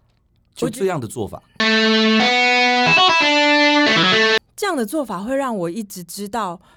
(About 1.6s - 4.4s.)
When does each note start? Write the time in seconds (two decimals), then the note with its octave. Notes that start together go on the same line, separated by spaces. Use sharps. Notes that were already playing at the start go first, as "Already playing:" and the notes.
Already playing: A3
2.20 B3
2.86 E4
2.98 F#4
3.09 E4
3.20 D4
3.86 A3
3.96 E3
4.04 F#3
4.12 A3